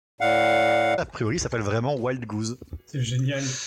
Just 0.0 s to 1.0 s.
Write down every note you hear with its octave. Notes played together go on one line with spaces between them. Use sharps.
A2 D5 F5 F#5